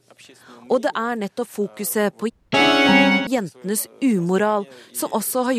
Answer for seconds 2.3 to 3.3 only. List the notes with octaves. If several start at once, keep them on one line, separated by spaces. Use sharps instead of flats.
C#4 D4 E4 G#4 E5 F#5
G3 C4 C#5 A#5